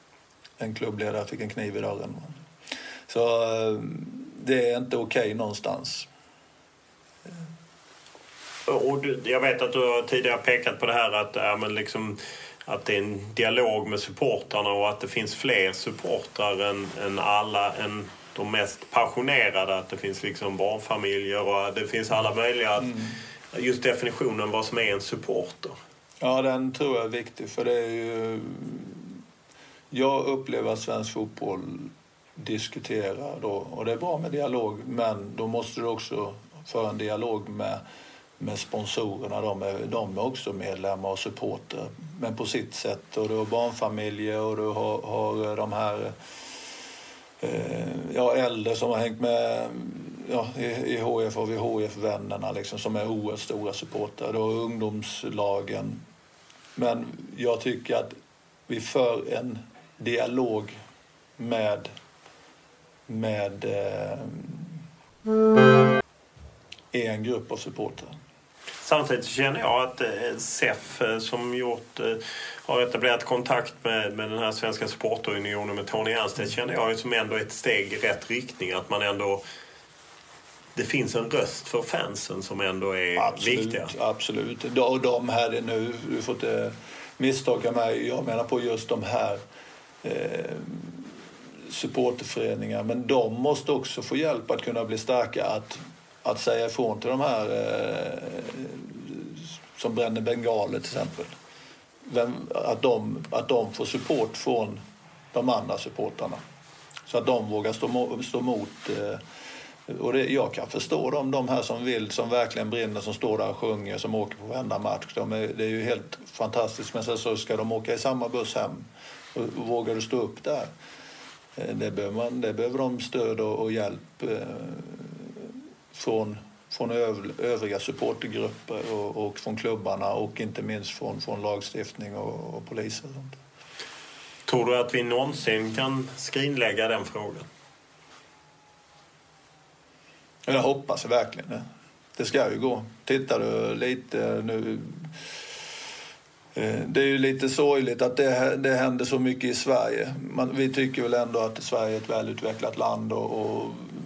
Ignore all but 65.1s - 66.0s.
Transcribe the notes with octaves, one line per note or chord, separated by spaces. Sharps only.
A3
C3
F5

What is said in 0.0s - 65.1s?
en klubbledare fick en kniv i dörren. Va? Så eh, det är inte okej okay någonstans. Och du, jag vet att du har tidigare pekat på det här att, ja, men liksom, att det är en dialog med supportrarna och att det finns fler supportrar än, än alla, än de mest passionerade. Att det finns liksom barnfamiljer och det finns alla möjliga. Mm. Just definitionen vad som är en supporter. Ja, den tror jag är viktig för det är ju... Jag upplever att svensk fotboll diskuterar då och det är bra med dialog men då måste du också föra en dialog med med sponsorerna. De är, de är också medlemmar och supporter, men på sitt sätt. Och du har barnfamiljer och du har, har de här eh, ja, äldre som har hängt med ja, i, HF och VHF-vännerna liksom, som är oerhört stora supportrar. Du har ungdomslagen. Men jag tycker att vi för en dialog med, med eh,